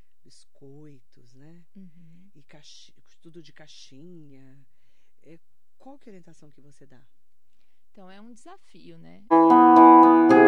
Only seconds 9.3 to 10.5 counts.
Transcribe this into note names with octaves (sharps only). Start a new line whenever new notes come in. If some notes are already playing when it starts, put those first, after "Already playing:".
Already playing: E3
B3
E3
B3
C3 G#4